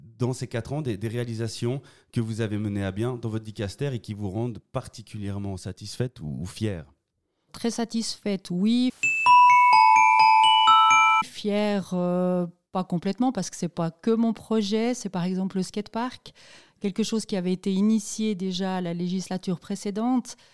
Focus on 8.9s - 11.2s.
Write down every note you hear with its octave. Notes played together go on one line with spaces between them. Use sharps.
E7
B5
C#7
A5
D7
A5
F#7
E6
D7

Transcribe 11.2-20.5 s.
Fière, euh, pas complètement, parce que c'est pas que mon projet. C'est par exemple le skatepark quelque chose qui avait été initié déjà à la législature précédente.